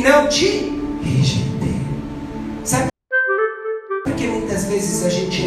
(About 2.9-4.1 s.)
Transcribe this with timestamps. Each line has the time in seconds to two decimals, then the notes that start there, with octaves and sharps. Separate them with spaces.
3.12 C5
3.28 G4
3.38 A4
3.64 A4
3.90 G4